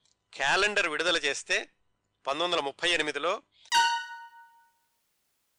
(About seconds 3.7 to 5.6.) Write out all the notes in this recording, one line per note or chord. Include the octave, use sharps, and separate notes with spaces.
A#5 F#6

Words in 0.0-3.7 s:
క్యాలెండర్ విడుదల చేస్తే పంతొమ్మిది వందల ముప్పై ఎనిమిదిలో